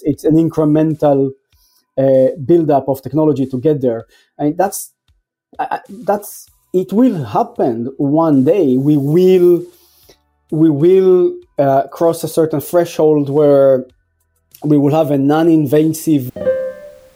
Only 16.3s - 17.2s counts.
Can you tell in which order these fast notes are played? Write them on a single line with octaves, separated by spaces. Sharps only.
D#5 D5 C5